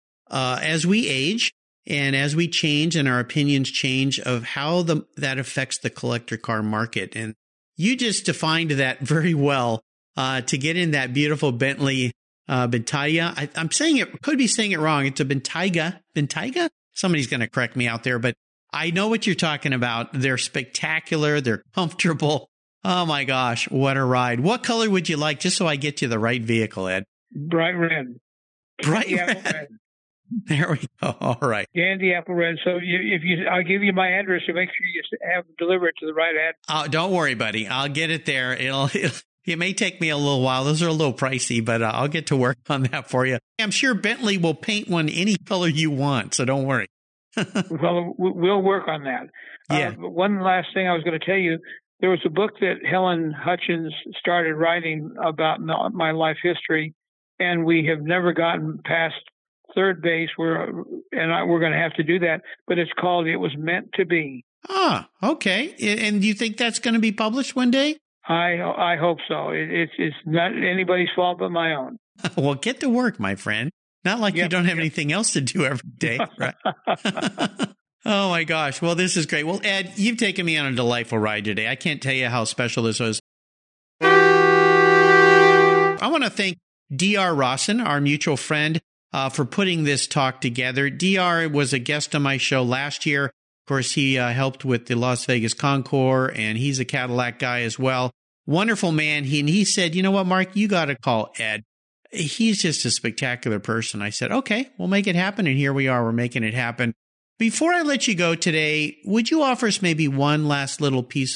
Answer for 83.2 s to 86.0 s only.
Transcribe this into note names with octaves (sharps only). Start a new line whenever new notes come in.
E3 F#4 G4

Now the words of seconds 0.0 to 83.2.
uh, as we age and as we change and our opinions change of how the, that affects the collector car market. And you just defined that very well uh, to get in that beautiful Bentley uh, Bentayga. I, I'm saying it, could be saying it wrong. It's a Bentayga. Bentayga? Somebody's going to correct me out there, but I know what you're talking about. They're spectacular. They're comfortable. Oh my gosh, what a ride. What color would you like just so I get you the right vehicle, Ed? Bright red. Bright red. red. There we go. All right. Candy apple red. So you, if you, I'll give you my address to make sure you have deliver it to the right address. Uh, don't worry, buddy. I'll get it there. It'll, it'll, it may take me a little while. Those are a little pricey, but uh, I'll get to work on that for you. I'm sure Bentley will paint one any color you want, so don't worry. Well, we'll work on that. Yeah. Uh, one last thing I was going to tell you. There was a book that Helen Hutchins started writing about my life history, and we have never gotten past third base. We're and I, we're going to have to do that. But it's called "It Was Meant to Be." Ah, okay. And do you think that's going to be published one day? I I hope so. It, it's it's not anybody's fault but my own. well, get to work, my friend. Not like you don't have yep. anything else to do every day, right? oh my gosh. Well, this is great. Well, Ed, you've taken me on a delightful ride today. I can't tell you how special this was.